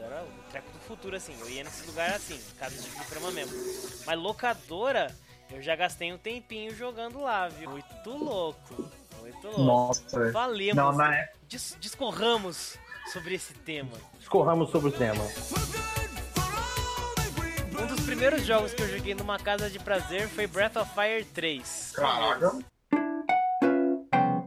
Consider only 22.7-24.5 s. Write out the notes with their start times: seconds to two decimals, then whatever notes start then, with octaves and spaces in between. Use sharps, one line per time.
22.93 D4 E4
23.29 F#5
23.62 C#4 F4 B4 E5
24.13 C2 F2 C#3 B3 C5 G5